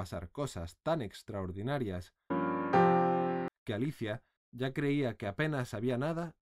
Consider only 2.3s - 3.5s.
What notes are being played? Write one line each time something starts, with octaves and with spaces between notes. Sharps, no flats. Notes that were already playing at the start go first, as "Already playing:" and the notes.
Already playing: G2 F3 A#3 C#4
C3 F3 C4 G4